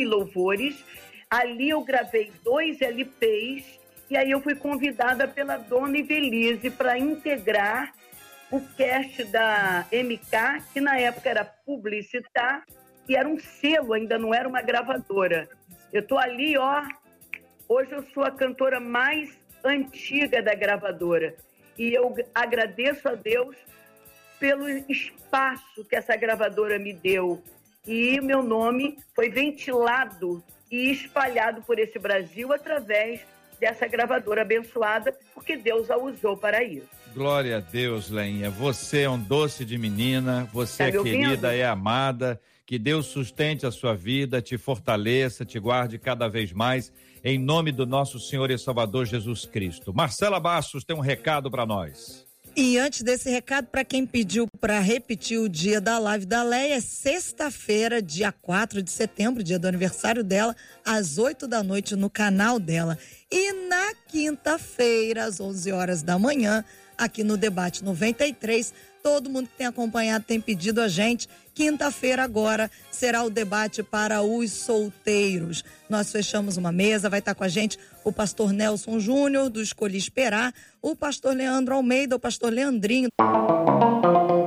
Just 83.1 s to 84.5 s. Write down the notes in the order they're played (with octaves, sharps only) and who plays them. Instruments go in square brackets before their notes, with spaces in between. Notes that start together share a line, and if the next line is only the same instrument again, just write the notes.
[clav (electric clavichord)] A2
A3
E3
C#2
A#3
F3
F4
F3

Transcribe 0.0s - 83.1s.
Louvores. Ali eu gravei dois LPs E aí eu fui convidada pela dona Ivelise para integrar o cast da MK, que na época era publicitar, e era um selo, ainda não era uma gravadora. Eu tô ali, ó. Hoje eu sou a cantora mais antiga da gravadora. E eu agradeço a Deus pelo espaço que essa gravadora me deu. E meu nome foi ventilado e espalhado por esse Brasil através dessa gravadora abençoada, porque Deus a usou para isso. Glória a Deus, Leinha. Você é um doce de menina, você tá é querida, é amada. Que Deus sustente a sua vida, te fortaleça, te guarde cada vez mais, em nome do nosso Senhor e Salvador Jesus Cristo. Marcela Bastos tem um recado para nós. E antes desse recado, para quem pediu para repetir o dia da live da Leia, é sexta-feira, dia 4 de setembro, dia do aniversário dela, às 8 da noite no canal dela. E na quinta-feira, às 11 horas da manhã, aqui no Debate 93, todo mundo que tem acompanhado tem pedido a gente. Quinta-feira agora será o debate para os solteiros. Nós fechamos uma mesa, vai estar com a gente o pastor Nelson Júnior, do Escolhi Esperar, o pastor Leandro Almeida, o pastor Leandrinho,